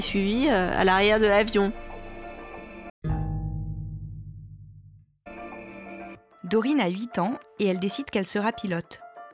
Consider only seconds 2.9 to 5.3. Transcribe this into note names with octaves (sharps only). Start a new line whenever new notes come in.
G1 A2 D#3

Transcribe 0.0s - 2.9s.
suivi à l'arrière de l'avion.